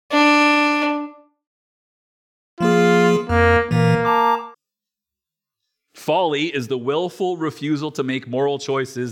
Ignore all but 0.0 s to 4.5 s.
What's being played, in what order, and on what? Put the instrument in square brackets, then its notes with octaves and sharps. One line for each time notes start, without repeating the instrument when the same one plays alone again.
[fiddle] D4
[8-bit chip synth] F3 A#3 G#4 [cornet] F4
[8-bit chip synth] F2 [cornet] A#3
[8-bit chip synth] A#2 E3 [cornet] A#3
[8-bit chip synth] A5 A#5 D6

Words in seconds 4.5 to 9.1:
Folly is the willful refusal to make moral choices.